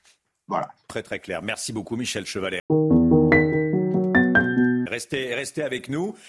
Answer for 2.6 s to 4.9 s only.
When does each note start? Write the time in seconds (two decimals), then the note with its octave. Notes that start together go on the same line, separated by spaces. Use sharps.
2.70 D#3
2.90 E2
3.11 D#3
3.31 D#3 B6
3.52 D#3
3.73 F#3
3.94 F#3
4.15 B3 A6
4.35 B2 G6
4.56 B2